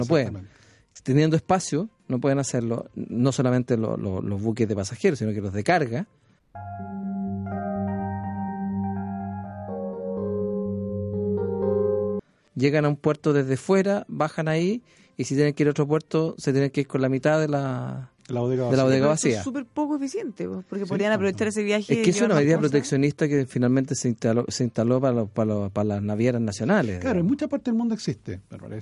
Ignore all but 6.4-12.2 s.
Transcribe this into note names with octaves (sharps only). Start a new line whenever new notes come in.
G2 F5 G#5
G3
G3
G2
F5
G3 D#5 G5
G2
G5 A#5
G2
G3 G5 A#5
G3
G2
G5
G3 F5 G#5
G2 F5 G#5
G#5
G2 D#5 G5
G3 A#4 C#5
G3 A#4 C#5
G2 G#4 C5
G3
G2
G2
G3 G#4
G3 G4 A#4
G2 G#4 C5
G3